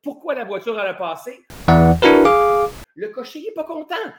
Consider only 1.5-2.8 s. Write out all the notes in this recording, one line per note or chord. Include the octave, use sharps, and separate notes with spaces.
E2 E3 D5 F#5
D4 E4 F#4 A#4 B4
G#4 F5 D6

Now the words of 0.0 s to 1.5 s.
Pourquoi la voiture, elle a passé?